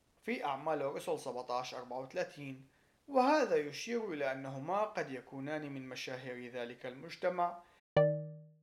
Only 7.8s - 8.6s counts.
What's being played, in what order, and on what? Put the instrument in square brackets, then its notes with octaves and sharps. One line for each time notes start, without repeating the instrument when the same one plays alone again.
[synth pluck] D#3 D5